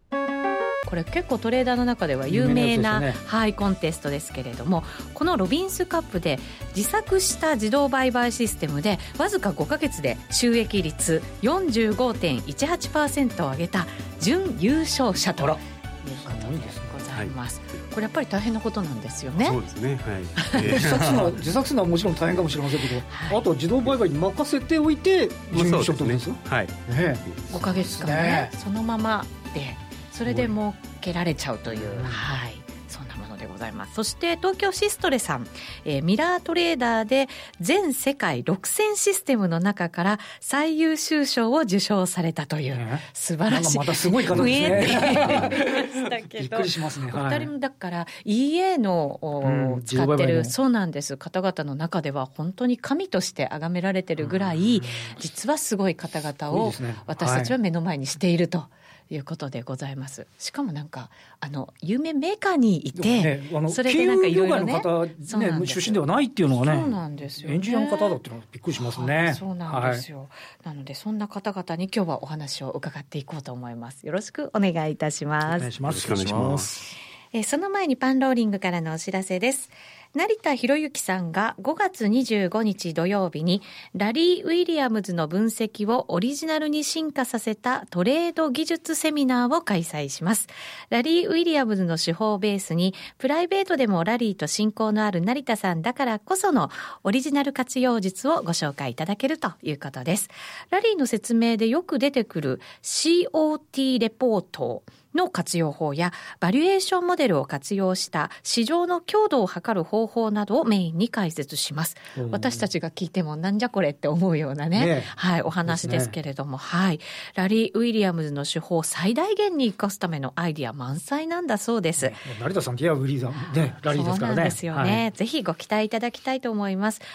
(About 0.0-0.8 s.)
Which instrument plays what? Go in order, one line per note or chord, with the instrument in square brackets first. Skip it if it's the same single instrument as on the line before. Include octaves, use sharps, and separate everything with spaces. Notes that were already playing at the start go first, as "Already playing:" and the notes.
[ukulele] C#4 [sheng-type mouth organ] C#5
[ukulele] C#4
G4
A#4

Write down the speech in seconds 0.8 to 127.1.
これ結構トレーダーの中では有名な、ね、はい、コンテストですけれどもこのロビンスカップで 自作した自動売買システムでわずか5か月で収益率45.18%を上げた 準優勝者と。いうことでございます。これやっぱり大変なことなんですよね。そうですね。はい。自作するのは 自作するのはもちろん大変かもしれませんけど、はい、あと自動売買に任せておいて準優勝とですよ。はい。ね、5か月間ね、ね、そのままで それで儲けられちゃうという、はい。ざいます。そして東京シストレさん、えー、ミラートレーダーで 全世界6000システムの中から最優秀賞を受賞されたという、素晴らしいまたすごい方ですね。びっくりしますね、お二人もだから EA の、うん、使ってるそうなんです。方々の中では本当に神として崇められてるぐらい、実はすごい方々を私たちは目の前にしていると。いうことでございます。しかもなんか、あの、有名メーカーにいて、ね、あのそれでなんかいろいろね。方、ね、出身ではないっていうのがね。そうなんですよ、ね、エンジニアの方だっていうのはびっくりしますね。そうなんですよ、はい、なので、そんな方々に今日はお話を伺っていこうと思います。よろしくお願いいたします。お願いします。よろしくお願いします。えその前にパンローリングからのお知らせです。成田博之さんが5月25日土曜日に ラリー・ウィリアムズの分析をオリジナルに進化させたトレード技術セミナーを開催します。ラリー・ウィリアムズの手法ベースにプライベートでもラリーと親交のある成田さんだからこそのオリジナル活用術をご紹介いただけるということです。ラリーの説明でよく出てくる COT レポートの活用法や、バリュエーションモデルを活用した市場の強度を測る方法などをメインに解説します。私たちが聞いてもなんじゃこれって思うようなね、ねはい、お話ですけれども、ね、はい。ラリー・ウィリアムズの手法を最大限に活かすためのアイディア満載なんだそうです。ね、成田さんっていや、ウィリーね、ラリーですからね。そうなんですよね、はい、ぜひご期待いただきたいと思います。